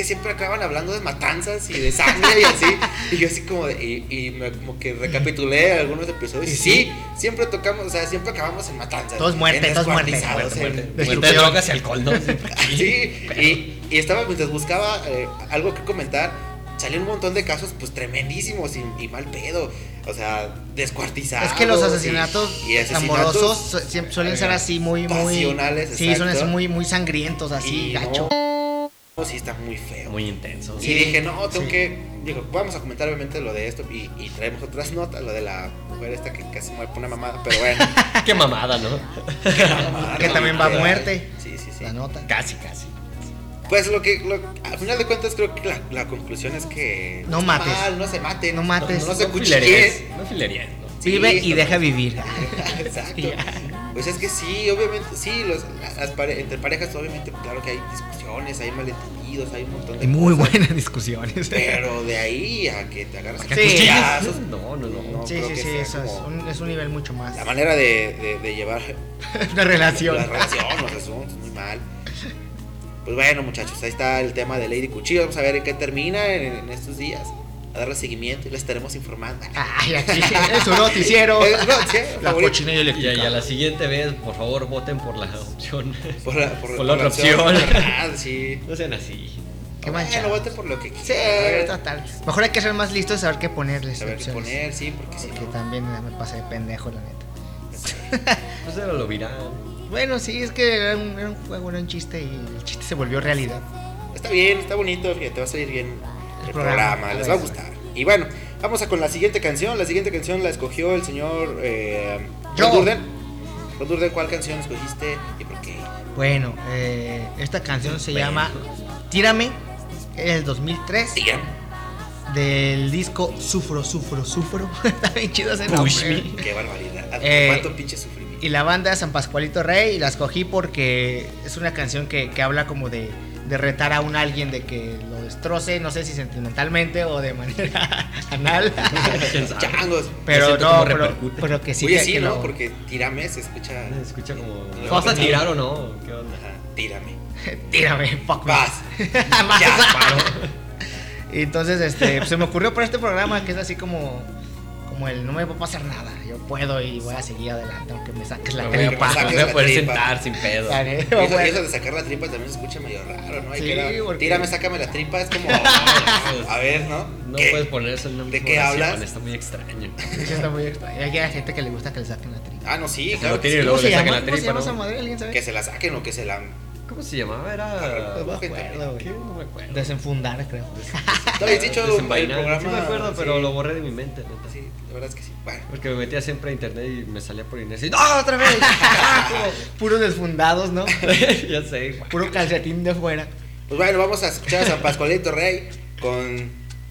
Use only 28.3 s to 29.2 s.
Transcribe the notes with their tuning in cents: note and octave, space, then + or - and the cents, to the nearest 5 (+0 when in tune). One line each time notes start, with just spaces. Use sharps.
D4 -10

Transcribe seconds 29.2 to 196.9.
no, sí está muy feo. Muy intenso. y dije, no, tengo sí. que. Digo, vamos a comentar obviamente lo de esto y, y traemos otras notas, lo de la mujer esta que casi muere por una mamada, pero bueno. Qué mamada, ¿no? que también va a muerte. Sí, sí, sí. La nota. Casi, casi. Pues lo que, lo- al final de cuentas creo que la, la conclusión es que No mates. mal, no se maten, No mates. no, se no cuchilleen. filerías. No filerías, ¿no? Sí, Vive y deja vivir. Exacto. Pues es que sí, obviamente, sí, los, las pare- entre parejas obviamente, claro que hay discusiones, hay malentendidos, hay un montón de muy cosas, buenas discusiones. Pero de ahí a que te agarras Sí. No, no, no. No sí, creo sí, que sí, eso es un, es un nivel mucho más. la manera de, de- de llevar Una relación. la relación, los asuntos, muy mal. Pues bueno, muchachos, ahí está el tema de Lady Cuchillo. Vamos a ver en qué termina en, en estos días. A darle seguimiento y les estaremos informando. Ay, aquí es un noticiero. Es noticiero La Y, eléctrica. y a la siguiente vez, por favor, voten por la opción. Por la, por, Por la otra opción. Ah, sí. No sean así. Qué Bueno, manchado. voten por lo que Sí, quieran. total. Mejor hay que ser más listos y saber qué ponerles. Saber qué poner, sí, porque si Porque no. también me pasé de pendejo, la neta. Pues era lo viral. Bueno, sí, es que era un, era un juego, era un chiste y el chiste se volvió realidad. Está bien, está bonito, fíjate, va a salir bien el, programa, les va a gustar. Y bueno, vamos a con la siguiente canción. La siguiente canción la escogió el señor eh. Ron Durden. Ron Durden, ¿cuál canción escogiste y por qué? Bueno, eh, esta canción se Bueno. llama Tírame, es del 2003, Digan, del disco Sufro, Sufro, Sufro. Está bien chido ese nombre. Push me. qué barbaridad. Eh, ¿Cuánto pinche sufrimiento? Y la banda San Pascualito Rey y la escogí porque es una canción que, que habla como de, de retar a un alguien de que lo destroce, no sé si sentimentalmente o de manera anal. Changos. pero no, pero, pero que sí. Oye, que- sí, que ¿no? lo- Porque tirame se escucha. Se escucha como. ¿Vas a tirar o no? ¿Qué onda? Ajá, tírame. Tírame, fuck me. Vas. Vas. Ya, paro. Y entonces este, pues, se me ocurrió por este programa que es así como, como el no me va a pasar nada, yo puedo y voy a seguir adelante aunque me saques la tripa. me voy a poder sentar sin pedo. Neta, Y eso, y bueno. eso de sacar la tripa también se escucha medio raro, ¿no? Hay Sí, que porque- Tírame, sácame la tripa, es como. a ver, ¿no? No ¿Qué? puedes poner eso en una ¿De qué oración, hablas? Está muy extraño. Sí, está muy extraño. Hay gente que le gusta que le saquen la tripa. Ah, no, sí, claro. que la ¿Cómo se tripa, llama ¿no? esa madre? ¿Alguien sabe? Que se la saquen o que se la. ¿Cómo se llamaba? Era. No me acuerdo. No me acuerdo. Desenfundar, creo. No habéis dicho el programa. Sí me acuerdo, pero sí. lo borré de mi mente, neta. Sí, la verdad es que sí. Bueno. Porque me metía siempre a internet y me salía por Inés y ¡No, otra vez! Puros desfundados, ¿no? ya sé, güey. Puro calcetín de fuera. Pues bueno, vamos a escuchar a San Pascualito Rey con.